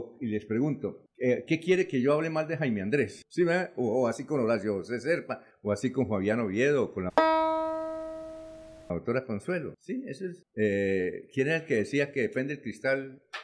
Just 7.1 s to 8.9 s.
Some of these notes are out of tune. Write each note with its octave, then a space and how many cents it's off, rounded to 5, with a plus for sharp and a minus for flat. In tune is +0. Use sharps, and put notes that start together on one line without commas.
D#4 +45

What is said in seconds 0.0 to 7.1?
y les pregunto, eh, ¿qué quiere que yo hable mal de Jaime Andrés? ¿Sí, o, o así con Horacio José Serpa, o así con Fabián Oviedo, o con la